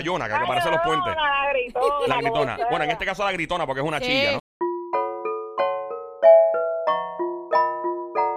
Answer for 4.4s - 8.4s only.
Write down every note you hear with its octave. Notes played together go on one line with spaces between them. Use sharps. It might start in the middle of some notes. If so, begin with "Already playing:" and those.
F4
A4 C#5 F#5 B5
A4
C#5 F#5 A5 C6
A#4
C#5 E5 G#5
B4
D#5 F#5 A#5 C#6
F4
A#4 D#5 G5 B5
F4
A4 D5 F#5 A#5